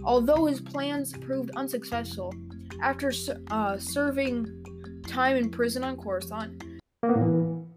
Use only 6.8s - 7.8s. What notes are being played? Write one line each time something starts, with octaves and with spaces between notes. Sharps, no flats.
A#3
B3
A2
E3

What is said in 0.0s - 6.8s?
Although his plans proved unsuccessful, after uh, serving time in prison on Coruscant,